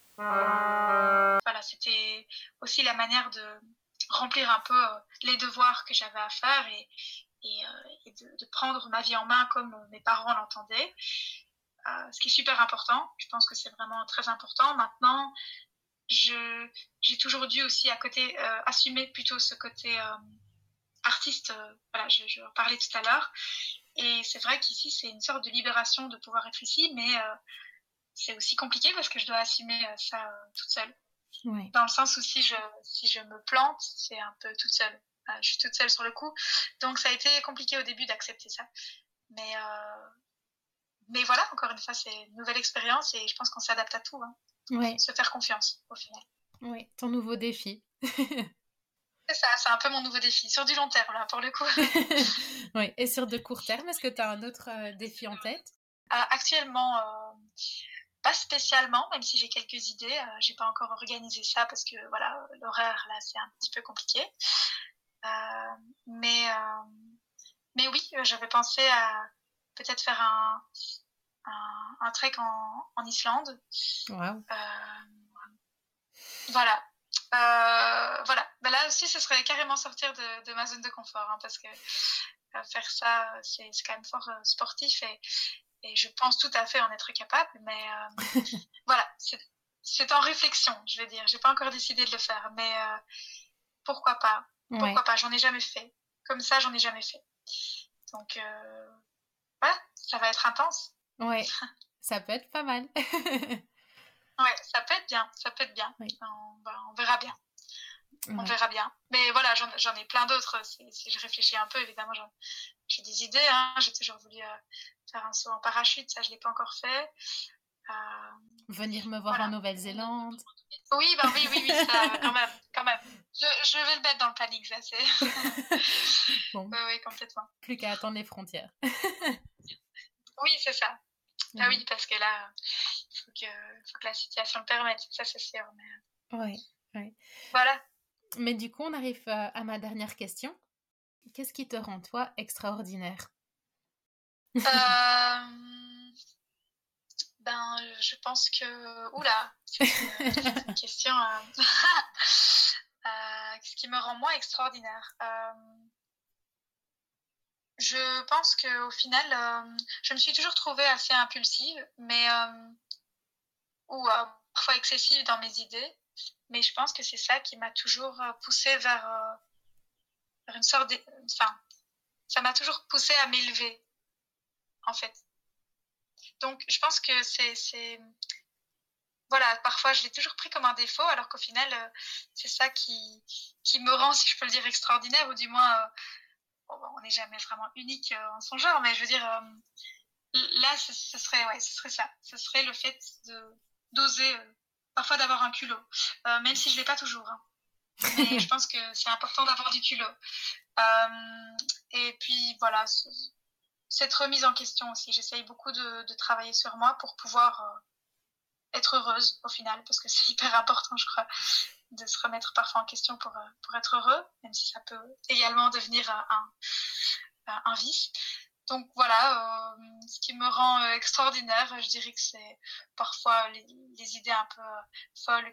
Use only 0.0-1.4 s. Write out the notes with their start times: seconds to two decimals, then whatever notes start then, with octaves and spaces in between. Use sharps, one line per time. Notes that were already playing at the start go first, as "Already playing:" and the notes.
0.19 G#3
0.31 G3
0.42 G#3
0.87 G3